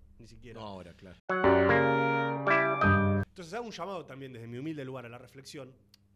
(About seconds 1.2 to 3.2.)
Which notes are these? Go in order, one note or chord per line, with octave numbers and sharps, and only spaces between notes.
F#3 F#5
F#2 G4 D5
C#3 A#3 A#4
G3 E4 D6
G2 D#5 G6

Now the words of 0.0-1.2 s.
ni siquiera. No, ahora, claro.